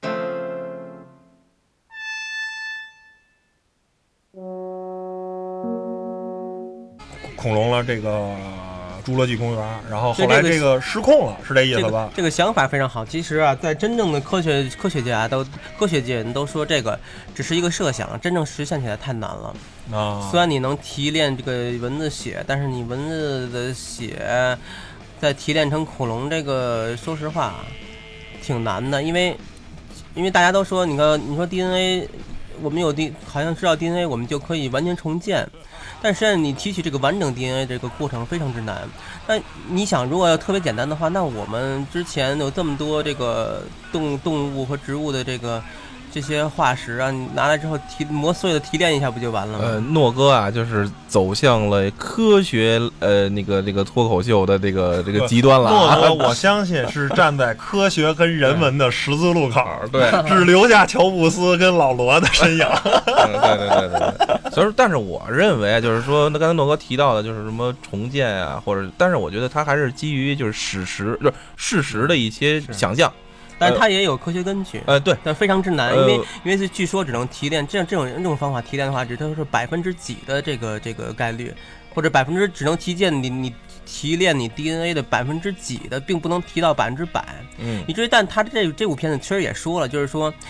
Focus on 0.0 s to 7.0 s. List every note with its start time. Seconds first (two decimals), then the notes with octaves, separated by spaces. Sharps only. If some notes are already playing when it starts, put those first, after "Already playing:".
0.03 C#3 F3 A3 C4
1.92 A5
4.36 F#3
5.64 A#3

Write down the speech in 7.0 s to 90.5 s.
恐龙了这个侏罗纪公园，然后后来这个失控了，是这意思吧？这个想法非常好。其实啊，在真正的科学科学家都科学界人都说这个只是一个设想，真正实现起来太难了。啊，虽然你能提炼这个蚊子血，但是你蚊子的血再提炼成恐龙，这个说实话挺难的，因为 因为大家都说，你看你说 DNA，我们有 D，好像知道 DNA，我们就可以完全重建，但实际上你提取这个完整 DNA 这个过程非常之难。那你想，如果要特别简单的话，那我们之前有这么多这个动动物和植物的这个。这些化石啊，你拿来之后提磨碎了提炼一下不就完了吗？呃，诺哥啊，就是走向了科学呃那个那个脱口秀的这个这个极端了诺啊。哥，我相信是站在科学跟人文的十字路口， 对，只留下乔布斯跟老罗的身影。嗯，对对对对对。所以说，但是我认为，就是说，那刚才诺哥提到的，就是什么重建啊，或者，但是我觉得他还是基于就是史实，就是事实的一些想象。但是它也有科学根据，呃，对，但非常之难，呃因为因为是据说只能提炼这样这种这种方法提炼的话，只都是百分之几的这个这个概率，或者百分之只能提炼你你 提炼你 DNA 的百分之几的，并不能提到百分之百。嗯以至于，但他这这部片子其实也说了，就是说